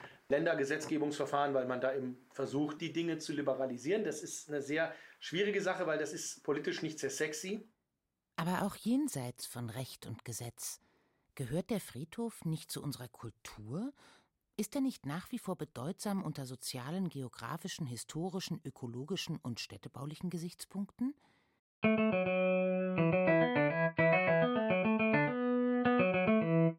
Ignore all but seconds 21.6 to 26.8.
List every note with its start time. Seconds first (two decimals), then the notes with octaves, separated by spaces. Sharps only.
21.84 A3
21.98 A3
22.12 F#3
22.26 F#3
22.98 E3
23.13 F#3
23.27 E3 E4
23.41 B3
23.56 D3 D4
23.70 E3 E4
23.99 E3 E4
24.13 F#3 F#4
24.27 E3 E4
24.42 B3
24.56 A3
24.70 F#3
24.85 A3
24.99 A3
25.13 D3 D4
25.27 B3
25.85 B3
25.99 F#3
26.14 F#3
26.27 A3
26.41 E3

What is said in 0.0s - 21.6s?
Ländergesetzgebungsverfahren, weil man da eben versucht, die Dinge zu liberalisieren. Das ist eine sehr schwierige Sache, weil das ist politisch nicht sehr sexy. Aber auch jenseits von Recht und Gesetz. Gehört der Friedhof nicht zu unserer Kultur? Ist er nicht nach wie vor bedeutsam unter sozialen, geografischen, historischen, ökologischen und städtebaulichen Gesichtspunkten?